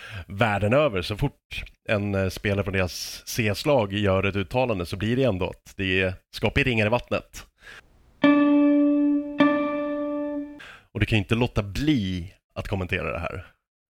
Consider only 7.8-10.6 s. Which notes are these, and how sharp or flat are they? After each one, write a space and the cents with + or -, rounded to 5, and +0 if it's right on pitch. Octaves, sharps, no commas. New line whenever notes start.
D4 -20
D4 -5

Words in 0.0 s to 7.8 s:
världen över. Så fort en eh, spelare från deras CS-lag gör ett uttalande så blir det ändå att det skapar ringar i vattnet.